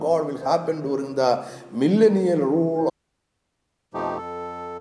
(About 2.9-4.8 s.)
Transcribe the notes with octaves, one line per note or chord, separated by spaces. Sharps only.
F2 B2 F3 A3 D#4 G4
F2 A4